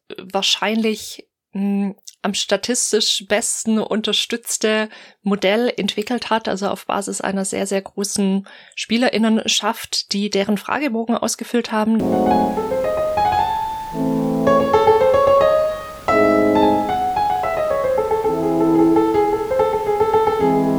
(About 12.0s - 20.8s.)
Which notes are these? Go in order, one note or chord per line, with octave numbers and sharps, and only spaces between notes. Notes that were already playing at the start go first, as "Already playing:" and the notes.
Already playing: G#2 F#3 A3 C4
F#5
F#5
G#5
A4
C5
D#5
D#5
G#5
F#5
G#5
A5
E3 A3 C4
C#5
C#5
A4
A4
C5
C#5
C#5
D#5
A2 G#3 C4 D#4 G#4 E5
A5
G#5
F#5
G#5
F#5
E5
D#5
C#5
C5
A4
A4
E3 C4 E4 A4
G#4
A4
G#4
A4
A4
G#4
A4
C5
A4
A4
G#4
A4
A4
A4
E3 G#3 C4 G#4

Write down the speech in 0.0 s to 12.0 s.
wahrscheinlich mm, am statistisch besten unterstützte Modell entwickelt hat, also auf Basis einer sehr, sehr großen Spielerinnenschaft, die deren Fragebogen ausgefüllt haben.